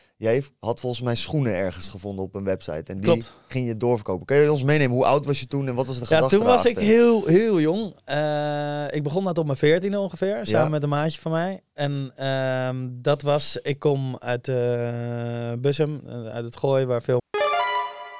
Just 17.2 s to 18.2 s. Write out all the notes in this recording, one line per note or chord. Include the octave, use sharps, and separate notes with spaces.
G#4
D5
D6
F5
B5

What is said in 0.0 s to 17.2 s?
Jij had volgens mij schoenen ergens gevonden op een website en die Klopt. ging je doorverkopen. Kun je ons meenemen, hoe oud was je toen en wat was de Ja, gedachte toen was ik heel, heel jong. Eh, ik begon dat op mijn veertiende ongeveer, samen Ja. met een maatje van mij. En ehm, dat was, ik kom uit uh, Bussum, eh, uit het Gooi, waar veel